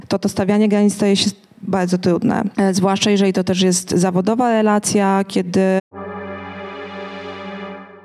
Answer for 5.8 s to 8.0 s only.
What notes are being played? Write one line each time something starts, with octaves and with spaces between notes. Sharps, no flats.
F#2 G3 G#4 D5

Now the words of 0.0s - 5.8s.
to to stawianie granic staje się bardzo trudne. E, zwłaszcza jeżeli to też jest zawodowa relacja, kiedy